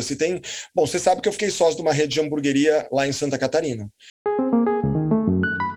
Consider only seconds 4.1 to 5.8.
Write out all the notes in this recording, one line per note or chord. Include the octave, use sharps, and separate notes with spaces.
G#4
C4
A#3
G#4
C#2
D#3
A3
F#2
F#6
B5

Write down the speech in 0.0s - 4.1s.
Se tem, bom, você sabe que eu fiquei sócio de uma rede de hamburgueria lá em Santa Catarina.